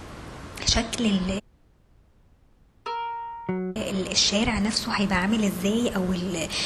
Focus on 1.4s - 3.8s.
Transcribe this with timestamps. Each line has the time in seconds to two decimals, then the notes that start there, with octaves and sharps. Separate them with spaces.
2.86 A#4 E6
3.49 F#3